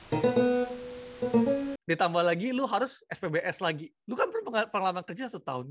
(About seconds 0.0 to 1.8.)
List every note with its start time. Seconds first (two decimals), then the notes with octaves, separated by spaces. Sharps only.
0.12 D#3
0.24 B3
0.36 B3
1.22 B3
1.34 A#3
1.46 C#4